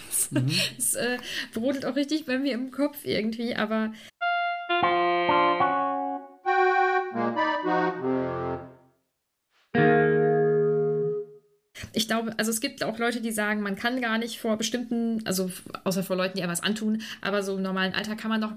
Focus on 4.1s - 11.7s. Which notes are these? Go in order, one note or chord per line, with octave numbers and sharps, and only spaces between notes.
F5
F4
F3 F4
D4 F4
C#4 F#4
F#4 G5
A#2 G#3 A#3
D#4 D5 B5
F3 D#4 F#4
F2 C3
D#3 A#3 G#4